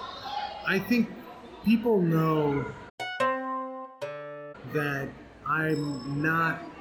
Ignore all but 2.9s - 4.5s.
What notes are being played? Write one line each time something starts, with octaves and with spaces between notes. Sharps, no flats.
F#5
C4
D3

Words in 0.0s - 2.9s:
I think people know